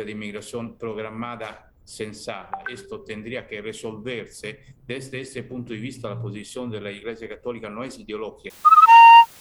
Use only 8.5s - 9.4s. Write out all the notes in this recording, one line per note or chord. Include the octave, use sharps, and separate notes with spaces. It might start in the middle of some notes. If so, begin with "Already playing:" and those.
D#6
E6
D#6
E6
A#5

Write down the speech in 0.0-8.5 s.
de inmigración programada sensata. Esto tendría que resolverse desde ese punto de vista. La posición de la Iglesia Católica no es ideológica,